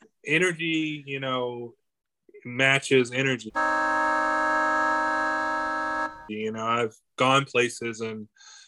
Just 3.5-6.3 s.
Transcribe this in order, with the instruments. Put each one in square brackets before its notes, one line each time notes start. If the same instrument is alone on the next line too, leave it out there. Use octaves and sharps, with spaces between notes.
[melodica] C4 D#4 C#5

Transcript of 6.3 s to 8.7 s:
You know, I've gone places and